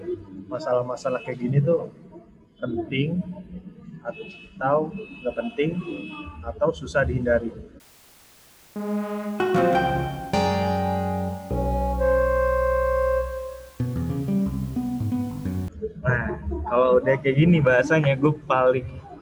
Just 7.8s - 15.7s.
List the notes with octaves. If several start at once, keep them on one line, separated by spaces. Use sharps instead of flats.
G#3
F#4
F3 F#3 C4 F4
C#2 G5
A1
F#2 G#3 D5 G5 A#5
B1 C#4
C5 C#5
B2
E2
C#3
G3
C2
B3
G#2
B3
G1
F#2